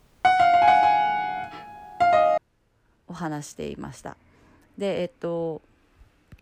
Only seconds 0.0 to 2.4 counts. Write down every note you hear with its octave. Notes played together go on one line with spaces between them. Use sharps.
F#5
F5
F5
G#5
F#5
G#5
F5
D#5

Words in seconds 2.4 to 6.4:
お話していました。で、えっと、